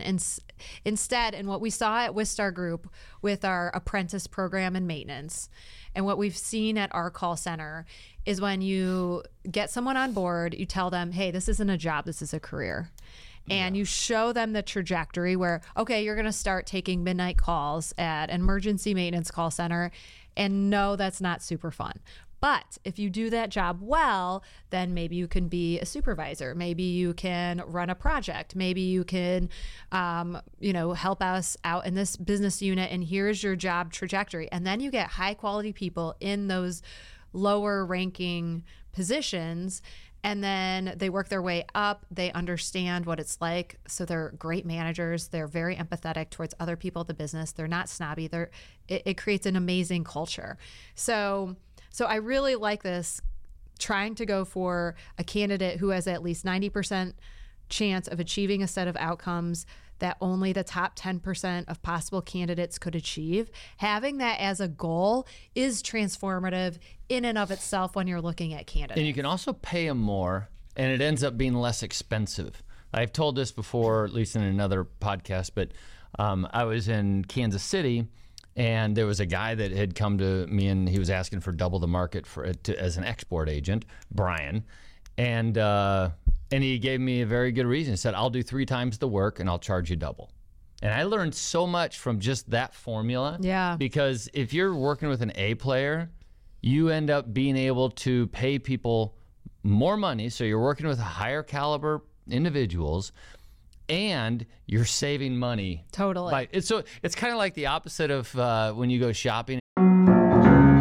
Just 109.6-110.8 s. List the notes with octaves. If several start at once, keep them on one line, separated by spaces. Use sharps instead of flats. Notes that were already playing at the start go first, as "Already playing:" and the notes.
F#3
A#1
D#1
C#2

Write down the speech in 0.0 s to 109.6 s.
And instead, and what we saw at Wistar Group with our apprentice program and maintenance, and what we've seen at our call center is when you get someone on board, you tell them, "Hey, this isn't a job. This is a career." and you show them the trajectory where okay you're going to start taking midnight calls at an emergency maintenance call center and no that's not super fun but if you do that job well then maybe you can be a supervisor. Maybe you can run a project. Maybe you can um, you know help us out in this business unit and here's your job trajectory. And then you get high quality people in those lower ranking positions and then they work their way up. They understand what it's like. So they're great managers. They're very empathetic towards other people at the business. They're not snobby. They're it, it creates an amazing culture. So so i really like this trying to go for a candidate who has at least 90% chance of achieving a set of outcomes that only the top 10% of possible candidates could achieve. Having that as a goal is transformative in and of itself when you're looking at candidates. And you can also pay them more, and it ends up being less expensive. I've told this before, at least in another podcast, but um, I was in Kansas City. And there was a guy that had come to me, and he was asking for double the market for to, as an export agent, Brian. And uh, and he gave me a very good reason. He said, I'll do three times the work and I'll charge you double. And I learned so much from just that formula. Yeah. Because if you're working with an A player, you end up being able to pay people more money. So you're working with higher caliber individuals and you're saving money. Totally. By, it's so it's kind of like the opposite of uh, when you go shopping